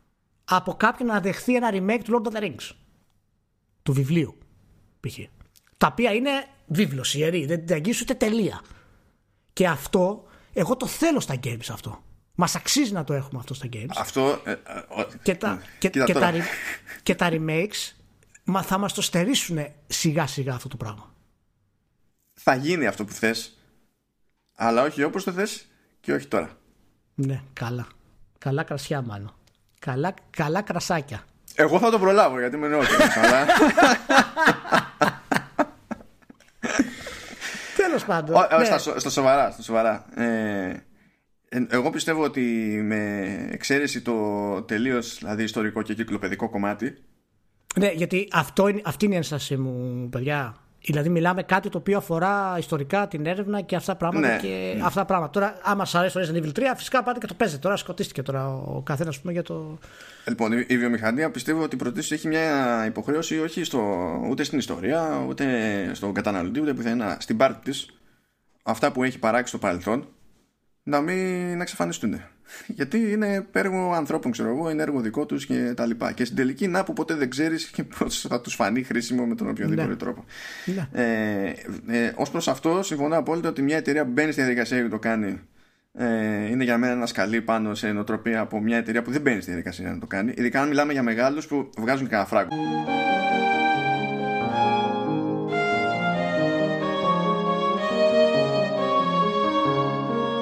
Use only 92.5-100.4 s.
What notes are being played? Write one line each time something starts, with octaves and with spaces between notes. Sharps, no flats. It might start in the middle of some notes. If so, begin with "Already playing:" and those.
Already playing: D#3 G#5
A#3
C#4 G5
G3
A#3
D#4
C#3
G#3
C4 G5
A#2
G#5
G#3
C4
D#3
G#3
G#3 F5
A#2
F3
C4 D#5
D#3
G3
D#4 C#5
F3
G#3
F4 C#5
G3
D#5
A#3
A#3
C#3
G3
C4 C#5
F3
G#3
D#4
C#3
G#3
A#3 C#5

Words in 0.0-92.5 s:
από κάποιον να δεχθεί ένα remake του Lord of the Rings. Του βιβλίου, π.χ. Τα οποία είναι βίβλος ιερή, δεν την αγγίζεις ούτε τελεία. Και αυτό, εγώ το θέλω στα games αυτό. Μας αξίζει να το έχουμε αυτό στα games. Αυτό. Ε, ε, και, τα, ναι. και, και, τα, και τα remakes μα, θα μας το στερήσουν σιγά σιγά αυτό το πράγμα. Θα γίνει αυτό που θες Αλλά όχι όπως το θες και όχι τώρα. Ναι, καλά. Καλά κρασιά μάλλον. Καλά, καλά κρασάκια. Εγώ θα το προλάβω γιατί είμαι νεότερος. αλλά... Τέλος πάντων. Ναι. Στα, σοβαρά. Στα σοβαρά. Ε, εγώ πιστεύω ότι με εξαίρεση το τελείως δηλαδή ιστορικό και κυκλοπαιδικό κομμάτι. Ναι, γιατί αυτό είναι, αυτή είναι η ένστασή μου, παιδιά. Δηλαδή, μιλάμε κάτι το οποίο αφορά ιστορικά την έρευνα και αυτά πράγματα. Ναι, και ναι. αυτά πράγματα. Τώρα, άμα σα αρέσει το Resident Evil 3, φυσικά πάτε και το παίζετε. Τώρα σκοτίστηκε τώρα ο καθένας για το. Λοιπόν, η βιομηχανία πιστεύω ότι πρωτίστω έχει μια υποχρέωση όχι στο, ούτε στην ιστορία, ούτε στον καταναλωτή, ούτε πουθενά. Στην πάρτη της, αυτά που έχει παράξει στο παρελθόν, να μην εξαφανιστούν. Γιατί είναι έργο ανθρώπων, ξέρω εγώ, είναι έργο δικό τους και τα λοιπά. Και στην τελική, να που ποτέ δεν ξέρεις πώς θα τους φανεί χρήσιμο με τον οποιοδήποτε ναι. τρόπο. Ναι. Ε, ε, Ω προς αυτό, συμφωνώ απόλυτα ότι μια εταιρεία που μπαίνει στη διαδικασία και το κάνει ε, είναι για μένα ένα σκαλί πάνω σε νοοτροπία από μια εταιρεία που δεν μπαίνει στη διαδικασία να το κάνει. Ειδικά αν μιλάμε για μεγάλους που βγάζουν και ένα φράγκο.